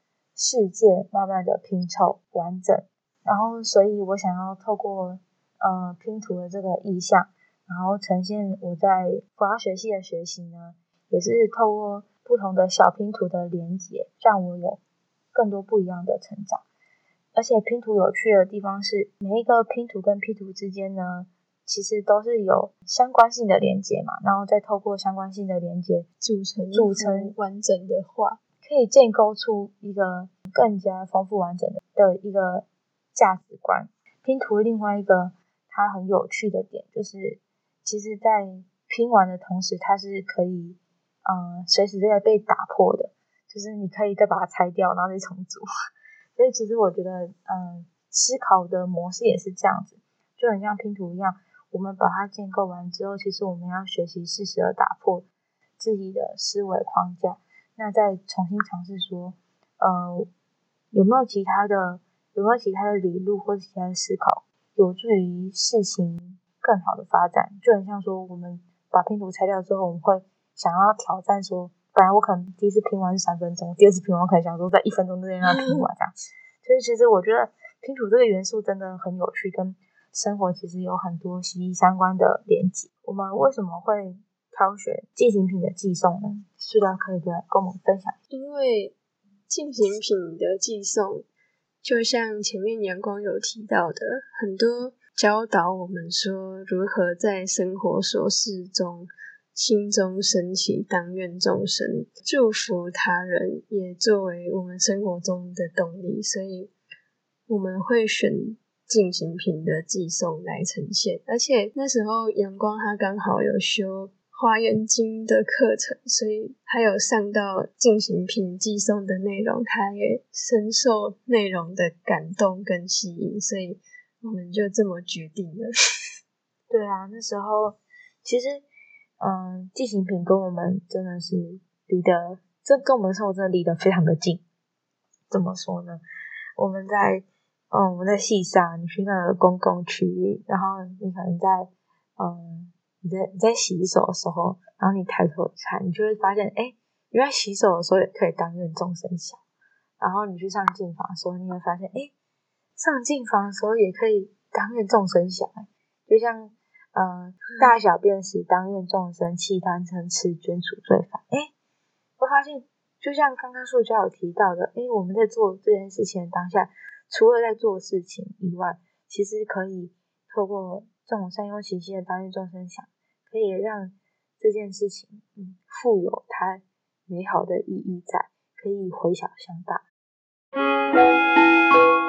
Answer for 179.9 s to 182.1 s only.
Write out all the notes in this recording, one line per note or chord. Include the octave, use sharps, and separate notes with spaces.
C#4 G#4
E4 B4 F5 F#5 G#5
E4 A5
B4 C#6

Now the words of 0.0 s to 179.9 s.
世界慢慢的拼凑完整。然后，所以我想要透过呃拼图的这个意象，然后呈现我在佛学系的学习呢，也是透过不同的小拼图的连接，让我有更多不一样的成长。而且拼图有趣的地方是，每一个拼图跟拼图之间呢，其实都是有相关性的连接嘛，然后再透过相关性的连接组成组成完整的画，可以建构出一个更加丰富完整的的一个价值观。拼图另外一个它很有趣的点就是，其实在拼完的同时，它是可以嗯随时在被打破的，就是你可以再把它拆掉，然后再重组。所以其实我觉得，嗯，思考的模式也是这样子，就很像拼图一样，我们把它建构完之后，其实我们要学习适时的打破自己的思维框架，那再重新尝试说，呃，有没有其他的，有没有其他的理路或者其他的思考，有助于事情更好的发展？就很像说，我们把拼图拆掉之后，我们会想要挑战说。本来我可能第一次拼完是三分钟，第二次拼完我可能想说在一分钟之内让它拼完这样。所以其实我觉得拼图这个元素真的很有趣，跟生活其实有很多息息相关的连接。我们为什么会挑选进行品的寄送呢？是然可以跟跟我们分享。因为进行品的寄送，就像前面阳光有提到的，很多教导我们说如何在生活琐事中。心中升起当愿众生祝福他人，也作为我们生活中的动力，所以我们会选进行品的寄送来呈现。而且那时候阳光他刚好有修华严经的课程，所以他有上到进行品寄送的内容，他也深受内容的感动跟吸引，所以我们就这么决定了。对啊，那时候其实。嗯，进行品跟我们真的是离得，这跟我们生活真的离得非常的近。怎么说呢？我们在嗯，我们在戏上，你去那个公共区域，然后你可能在嗯，你在你在洗手的时候，然后你抬头看，你就会发现，哎，原来洗手的时候也可以当愿众生想。然后你去上镜房的时候，你会发现，哎，上镜房的时候也可以当愿众生想。就像嗯，大小便时当愿众生弃贪嗔痴捐除罪犯。哎，我发现，就像刚刚塑胶有提到的，哎，我们在做这件事情的当下。除了在做事情以外，其实可以透过这种善用其心的当愿众生想，可以让这件事情嗯富有它美好的意义在，可以回小向大。